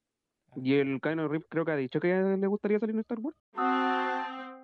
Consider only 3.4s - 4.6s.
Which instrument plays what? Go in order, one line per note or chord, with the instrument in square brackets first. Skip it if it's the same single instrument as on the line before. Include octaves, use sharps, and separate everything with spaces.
[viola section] C4 [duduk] F#4 [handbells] F#5 D#6 E6 [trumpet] A5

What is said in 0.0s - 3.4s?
Y el Keanu Reeves creo que ha dicho que le gustaría salir en Star Wars,